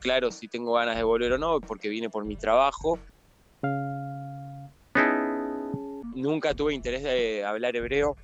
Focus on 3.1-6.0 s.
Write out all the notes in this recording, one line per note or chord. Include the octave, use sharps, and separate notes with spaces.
C#3 F5
B3 C#4 D#4 E4 G#4 A5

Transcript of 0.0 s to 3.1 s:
claro si tengo ganas de volver o no, porque vine por mi trabajo.